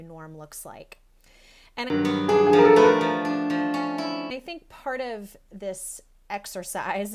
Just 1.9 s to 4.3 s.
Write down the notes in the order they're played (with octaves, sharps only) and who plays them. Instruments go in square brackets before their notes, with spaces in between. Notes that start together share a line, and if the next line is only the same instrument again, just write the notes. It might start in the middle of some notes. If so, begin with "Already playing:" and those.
Already playing: [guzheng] G2 D#3 F#3 [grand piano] A#4
[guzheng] B3
[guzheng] D4 [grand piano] G#4
[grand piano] G#4
[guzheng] F3
[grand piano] A#4
A4
[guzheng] A3 [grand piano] B4
[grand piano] A#4
[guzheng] F3
D4
F3
C#4
E4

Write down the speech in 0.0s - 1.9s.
norm looks like? And